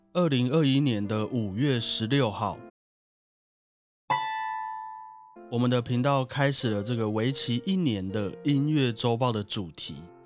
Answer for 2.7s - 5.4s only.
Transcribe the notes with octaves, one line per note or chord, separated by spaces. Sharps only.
A5 B5 B6